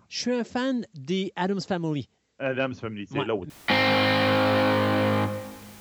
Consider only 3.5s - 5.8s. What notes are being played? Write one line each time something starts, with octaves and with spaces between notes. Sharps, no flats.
G#2 C4